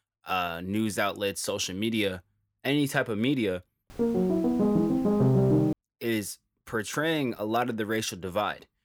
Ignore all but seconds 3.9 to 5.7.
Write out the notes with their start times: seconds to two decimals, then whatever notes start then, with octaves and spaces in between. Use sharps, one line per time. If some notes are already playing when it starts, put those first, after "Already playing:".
3.99 A#3
4.14 F#3
4.30 E4
4.44 B3
4.59 G#3
4.75 E3
4.90 C4
5.05 G#3
5.20 C3
5.35 G3
5.51 D#3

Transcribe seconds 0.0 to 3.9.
uh news outlets, social media, any type of media